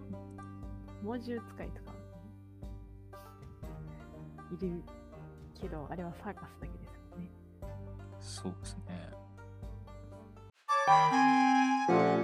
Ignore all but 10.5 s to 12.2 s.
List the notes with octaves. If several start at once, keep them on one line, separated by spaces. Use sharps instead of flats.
C#5 A5 D6
D#3 G5 B5
C4 G#5
A#2 F3 A3 C#4 G4 F#5